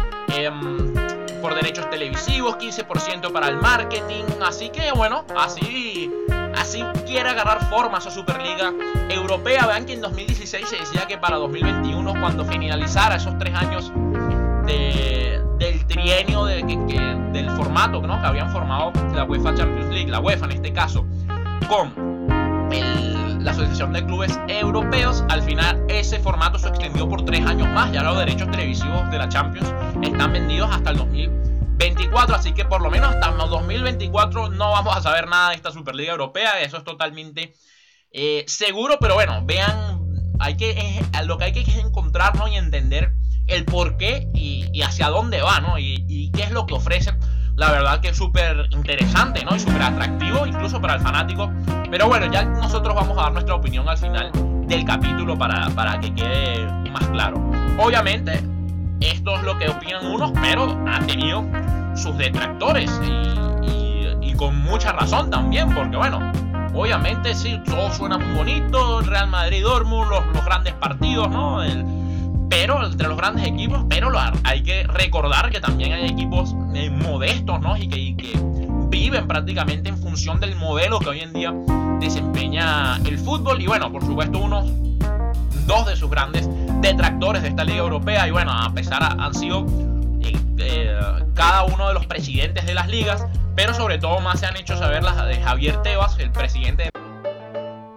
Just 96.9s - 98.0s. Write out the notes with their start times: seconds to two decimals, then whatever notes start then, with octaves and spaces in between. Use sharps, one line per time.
96.95 A2 G4 C5
97.24 A4 D5
97.40 A3
97.54 A4 D5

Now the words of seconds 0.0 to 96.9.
em, por derechos televisivos, 15% para el marketing, así que bueno, así así quiere agarrar forma esa Superliga Europea. Vean que en 2016 se decía que para 2021 cuando finalizara esos tres años del trienio de, del formato ¿no? que habían formado la UEFA Champions League, la UEFA en este caso, con la Asociación de Clubes Europeos. Al final ese formato se extendió por tres años más. Ya los derechos televisivos de la Champions están vendidos hasta el 2000 24, así que por lo menos hasta 2024 no vamos a saber nada de esta Superliga Europea, eso es totalmente eh, seguro, pero bueno, vean, hay que, lo que hay que encontrar y entender el por qué y, hacia dónde va, ¿no? Y, qué es lo que ofrece. La verdad que es súper interesante, ¿no? Y súper atractivo, incluso para el fanático. Pero bueno, ya nosotros vamos a dar nuestra opinión al final del capítulo para, para que quede más claro. Obviamente, esto es lo que opinan unos, pero ha tenido sus detractores y, y con mucha razón también, porque bueno, obviamente sí, todo suena muy bonito, Real Madrid, Dortmund, los, los grandes partidos, ¿no? El, pero entre los grandes equipos, pero hay que recordar que también hay equipos eh, modestos, ¿no? Y que, viven prácticamente en función del modelo que hoy en día desempeña el fútbol. Y bueno, por supuesto, unos dos de sus grandes detractores de esta liga europea. Y bueno, a pesar han sido eh, eh, cada uno de los presidentes de las ligas, pero sobre todo más se han hecho saber las de Javier Tebas, el presidente de